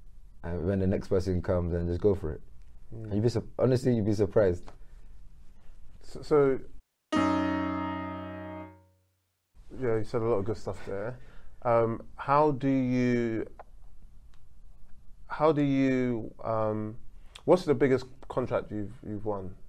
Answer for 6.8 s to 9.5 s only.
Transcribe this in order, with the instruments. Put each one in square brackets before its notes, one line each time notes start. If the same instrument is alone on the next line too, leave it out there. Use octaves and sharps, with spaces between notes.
[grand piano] F#2 D#4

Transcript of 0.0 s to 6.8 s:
and when the next person comes, and just go for it. Mm. And you'd be su- honestly, you'd be surprised. So, so